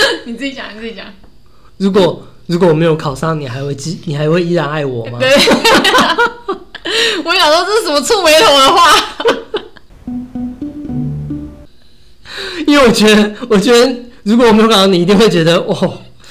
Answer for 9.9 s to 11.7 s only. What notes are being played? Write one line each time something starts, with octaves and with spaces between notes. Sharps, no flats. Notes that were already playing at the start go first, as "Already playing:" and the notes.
B3
B3
D4
D4
D2 D3 B3
D4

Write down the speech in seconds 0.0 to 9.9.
：“你自己讲，你自己讲。如果如果我没有考上，你还会继你还会依然爱我”吗？对，我想说这是什么触眉头的话？